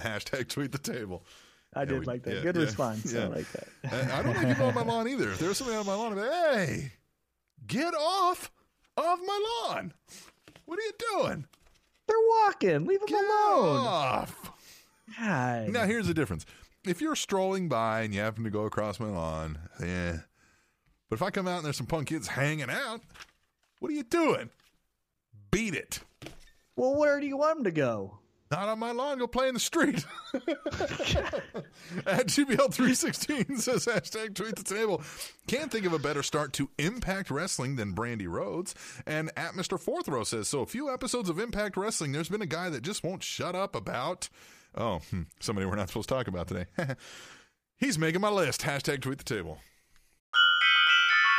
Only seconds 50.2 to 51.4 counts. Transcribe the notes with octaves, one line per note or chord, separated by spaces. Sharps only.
D#6 F6 F#6 F#7 G7
E6 G6 B6 C#7 D#7 G7
D#6 F#6 D7 D#7
F6 F#6 B6 D7 E7 F#7
D#6 E6 A6 C#7
C#6 F6 B6 F#7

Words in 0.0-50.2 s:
Hashtag tweet the table. I Yeah, did we- like that. yeah, Good yeah, response. yeah. I like that. I don't like people on my lawn either. If there's somebody on my lawn, I'm like, hey, get off of my lawn. What are you doing? They're walking. Leave them Get alone. off. God. Now, here's the difference. If you're strolling by and you happen to go across my lawn, eh, But if I come out and there's some punk kids hanging out, what are you doing? Beat it. Well, where do you want him to go? Not on my lawn. Go play in the street. At GBL316 says hashtag tweet the table. Can't think of a better start to Impact Wrestling than Brandi Rhodes. And at Mr. Fourth Row says, so a few episodes of Impact Wrestling, there's been a guy that just won't shut up about, oh, hmm, somebody we're not supposed to talk about today. He's making my list. Hashtag tweet the table.